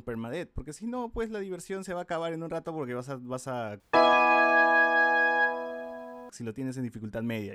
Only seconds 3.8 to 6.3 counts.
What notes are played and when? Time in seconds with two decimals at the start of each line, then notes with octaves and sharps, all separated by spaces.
3.93 B3 E4 D#5 E5 G#5 D6 E6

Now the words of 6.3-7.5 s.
si lo tienes en dificultad media